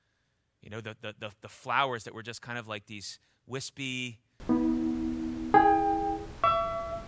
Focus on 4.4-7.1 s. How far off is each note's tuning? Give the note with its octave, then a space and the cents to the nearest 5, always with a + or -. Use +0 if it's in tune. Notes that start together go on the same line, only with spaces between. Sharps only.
B3 -5 E4 -45
E4 -20 G#4 +0 G5 +25
E5 +25 C#6 +45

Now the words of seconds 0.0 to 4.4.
you know, the, the, the, the flowers that were just kind of like these wispy,